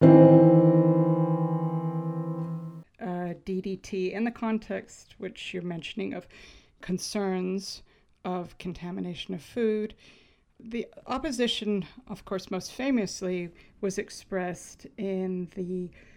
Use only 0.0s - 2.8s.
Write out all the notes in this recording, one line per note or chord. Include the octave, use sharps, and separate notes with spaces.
D#3 E3 C4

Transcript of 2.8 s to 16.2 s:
uh, DDT in the context which you're mentioning of concerns of contamination of food. The opposition, of course, most famously was expressed in the